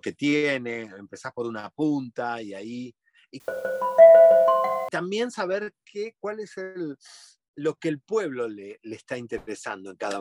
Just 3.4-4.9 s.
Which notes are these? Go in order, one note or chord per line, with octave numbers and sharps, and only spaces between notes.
C5
C5
B5
E5
C5
C5
C6
F#5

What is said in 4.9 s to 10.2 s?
también saber qué, cuál es el, lo que el pueblo le, le está interesando en cada